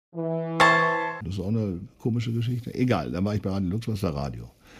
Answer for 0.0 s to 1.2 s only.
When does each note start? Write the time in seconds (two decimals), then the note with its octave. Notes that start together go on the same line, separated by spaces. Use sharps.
0.14 E3
0.60 C5 E5 A5 C#6 G#6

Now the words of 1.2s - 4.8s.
das ist auch eine komische Geschichte. Egal, dann war ich bei Radio Luxemburg, das war Radio.